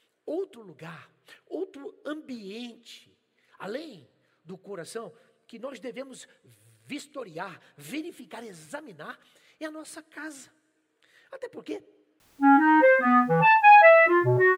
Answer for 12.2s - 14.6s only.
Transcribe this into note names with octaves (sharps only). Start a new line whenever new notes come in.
C#4
D#4
C5
B3
E3
A5
G#5
E5
F4
B2
F#4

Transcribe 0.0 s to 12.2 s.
outro lugar, outro ambiente, além do coração, que nós devemos vistoriar, verificar, examinar, é a nossa casa. Até porque,